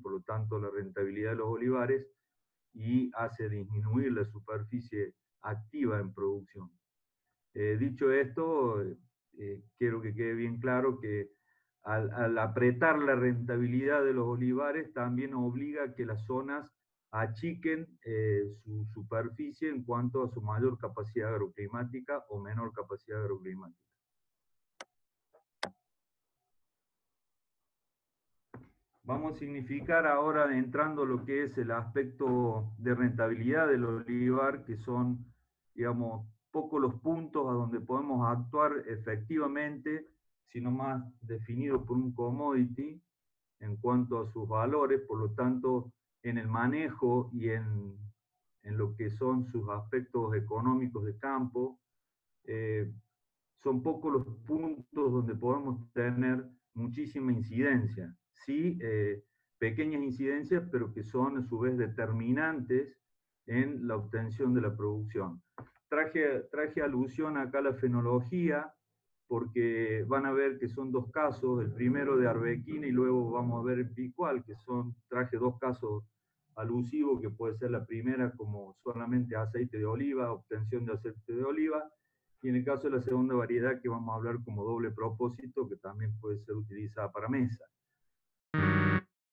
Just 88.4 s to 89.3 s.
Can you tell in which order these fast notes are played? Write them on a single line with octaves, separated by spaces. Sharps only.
D#3 G2 F#3